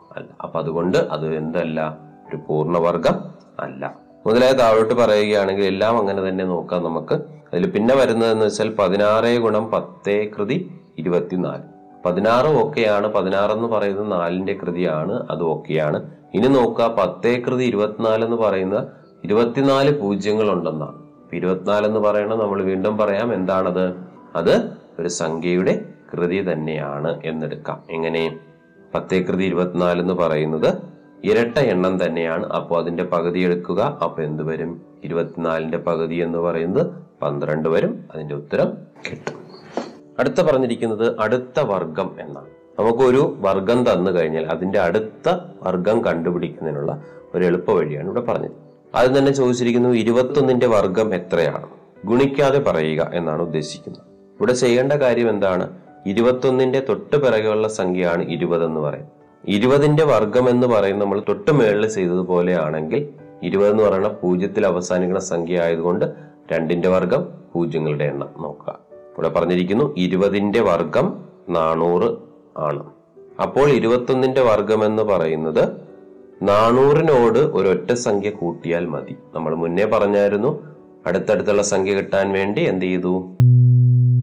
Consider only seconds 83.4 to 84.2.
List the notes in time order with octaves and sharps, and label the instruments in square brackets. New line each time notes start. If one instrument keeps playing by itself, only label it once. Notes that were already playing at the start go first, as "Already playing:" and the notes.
Already playing: [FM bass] B2